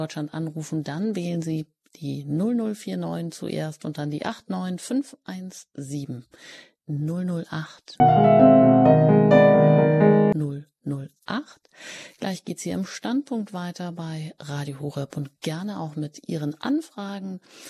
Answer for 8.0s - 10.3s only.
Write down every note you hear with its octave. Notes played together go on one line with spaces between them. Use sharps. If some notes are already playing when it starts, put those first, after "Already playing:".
Already playing: B2 D#3 F#5
F5
G#3
E5
C4 E5
B2
D#3 D#5
G#3
B3 D5
D#3
D#3
G#3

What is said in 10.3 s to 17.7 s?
008. Gleich geht's hier im Standpunkt weiter bei Radio Horeb und gerne auch mit Ihren Anfragen